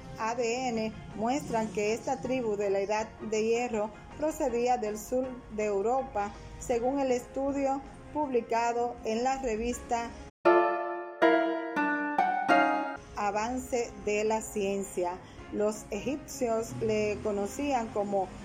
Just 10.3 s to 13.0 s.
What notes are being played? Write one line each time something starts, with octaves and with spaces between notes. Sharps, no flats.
F4 A4 D5 E5
E4 A#4 F5
D4
F#5 G5
C#4 D#4 F5